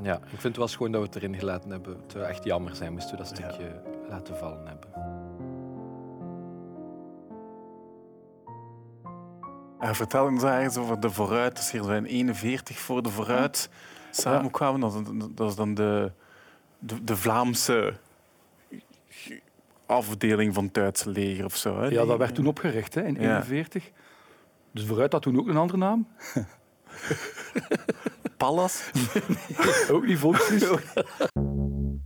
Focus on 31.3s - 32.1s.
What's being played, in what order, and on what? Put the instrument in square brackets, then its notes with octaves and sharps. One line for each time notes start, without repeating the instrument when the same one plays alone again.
[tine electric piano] C#2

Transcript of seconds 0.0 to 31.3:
Ja, ik vind het wel schoon dat we het erin gelaten hebben. Het zou echt jammer zijn moesten we dat stukje laten vallen hebben. En vertel ons eens over de vooruit. Dus hier zijn 41 voor de vooruit samenkwamen. Dat, is- dat is dan de, de, de Vlaamse afdeling van het Duitse leger of zo. Hè? Ja, dat werd toen opgericht hè, in Ja. 1941. Dus vooruit had toen ook een andere naam. Pallas. Ook niet Volkshuis.